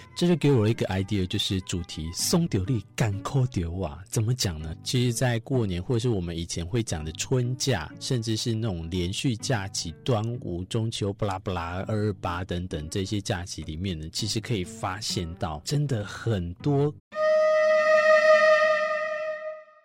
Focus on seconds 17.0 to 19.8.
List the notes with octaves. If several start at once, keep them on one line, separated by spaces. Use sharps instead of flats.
D#5 E5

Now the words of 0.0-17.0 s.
这就给我一个 idea，就是主题松丢力干扣丢啊，怎么讲呢？其实，在过年或者是我们以前会讲的春假，甚至是那种连续假期，端午、中秋、不拉不拉、二二八等等这些假期里面呢，其实可以发现到，真的很多。